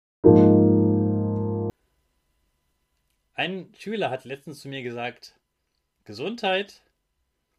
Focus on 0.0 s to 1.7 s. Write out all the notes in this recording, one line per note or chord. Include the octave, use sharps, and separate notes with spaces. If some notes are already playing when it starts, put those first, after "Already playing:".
G#2 F3 A#3 D#4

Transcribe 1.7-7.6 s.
Ein Schüler hat letztens zu mir gesagt, Gesundheit,